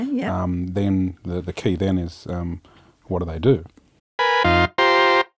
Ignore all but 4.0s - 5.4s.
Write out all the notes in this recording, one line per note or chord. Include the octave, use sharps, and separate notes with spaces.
A#4 B4 G#5 B5
F2 D#4 F4 F5 C6
F4 G4 C5 A#5 C6